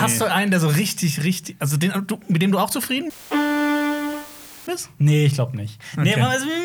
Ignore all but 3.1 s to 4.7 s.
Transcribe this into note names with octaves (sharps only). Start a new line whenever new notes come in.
D4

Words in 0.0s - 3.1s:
hast du einen, der so richtig, richtig, also den, du, mit dem du auch zufrieden